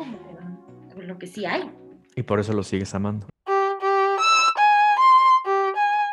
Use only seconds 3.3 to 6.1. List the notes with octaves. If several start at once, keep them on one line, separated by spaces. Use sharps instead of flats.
G4
G4
E6
G#5
C6
G4
G#5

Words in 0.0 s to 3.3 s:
Como con, con lo que sí hay. Y por eso lo sigues amando.